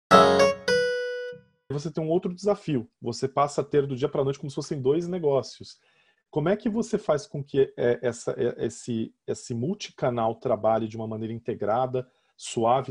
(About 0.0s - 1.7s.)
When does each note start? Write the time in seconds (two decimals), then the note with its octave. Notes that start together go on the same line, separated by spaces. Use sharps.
0.11 F#2 C#3 G#3 E5
0.40 C#5
0.68 B4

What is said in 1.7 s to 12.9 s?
você tem um outro desafio. Você passa a ter do dia para a noite como se fossem dois negócios. Como é que você faz com que é, essa, é, esse, esse multicanal trabalhe de uma maneira integrada, suave